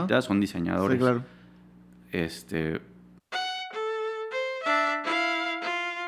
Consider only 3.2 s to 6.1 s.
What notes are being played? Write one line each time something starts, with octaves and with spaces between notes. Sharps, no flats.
F#5
A4
C5
D4 E5
E4 F5
F4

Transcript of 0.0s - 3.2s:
ahorita son diseñadores. Sí, claro. Este,